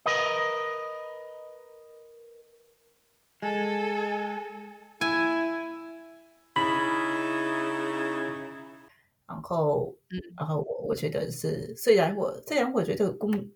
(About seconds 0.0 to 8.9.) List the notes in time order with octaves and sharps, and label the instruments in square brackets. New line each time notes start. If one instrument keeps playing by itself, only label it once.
[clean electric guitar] A#4 B4 D#5
[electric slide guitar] G#3 [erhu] A4 [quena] G#5
[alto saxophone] E4 [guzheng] G#5
[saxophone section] C#3 D#4 E4 [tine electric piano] B5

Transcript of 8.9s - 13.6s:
然后，嗯，然后我我觉得是，虽然我虽然我觉得公